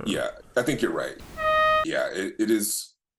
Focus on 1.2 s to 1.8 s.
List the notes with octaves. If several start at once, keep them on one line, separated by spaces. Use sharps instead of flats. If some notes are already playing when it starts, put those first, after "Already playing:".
D#5